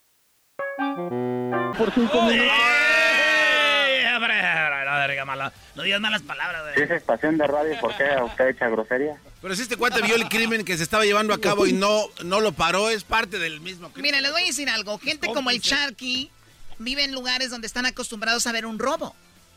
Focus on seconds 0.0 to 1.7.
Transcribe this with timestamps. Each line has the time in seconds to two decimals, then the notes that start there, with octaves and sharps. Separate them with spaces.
0.59 C#5
0.79 C#4 G5 D6
0.97 F3
1.10 B2
1.52 F4 D5 G5